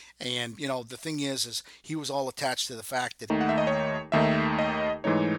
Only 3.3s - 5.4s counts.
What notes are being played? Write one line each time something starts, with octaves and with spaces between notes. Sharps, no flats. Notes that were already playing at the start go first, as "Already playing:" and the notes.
Already playing: D#2 D#3 A3 D#4
F#5
E5
D#5
C#5
D#2 D#3 A3 D#4 E5
D#5
G#2 E3 A3 D#4 C#5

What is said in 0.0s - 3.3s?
And you know the thing is is he was all attached to the fact that